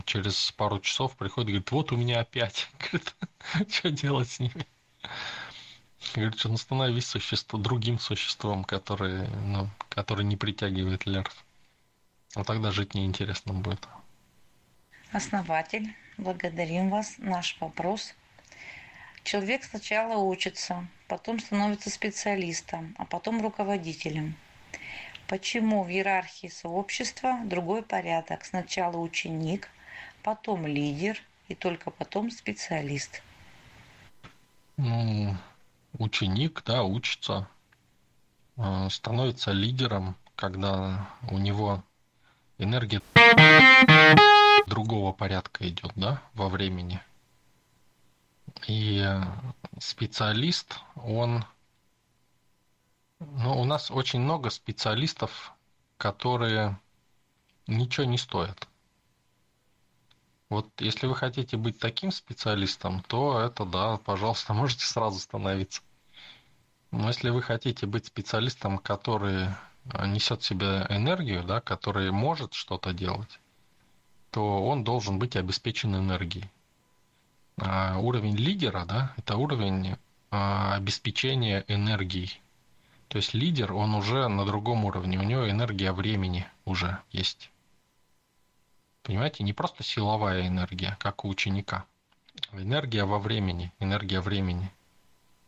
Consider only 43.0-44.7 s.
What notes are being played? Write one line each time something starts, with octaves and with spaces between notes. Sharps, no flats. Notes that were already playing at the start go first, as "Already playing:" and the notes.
A#3
D#3
C4
D#3
G#4